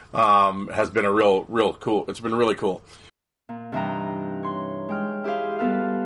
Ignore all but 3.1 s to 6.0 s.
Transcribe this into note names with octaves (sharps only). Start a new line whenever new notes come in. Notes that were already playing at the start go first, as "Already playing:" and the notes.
A#2
G2 C3 E3 D#4 G5 A#5
C#5 C6
G#3 G5 F6
E4 G4 G#4 C5 F5
G3 B3 F4 A4 B4 F5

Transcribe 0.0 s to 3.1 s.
um, has been a real real cool. It's been really cool.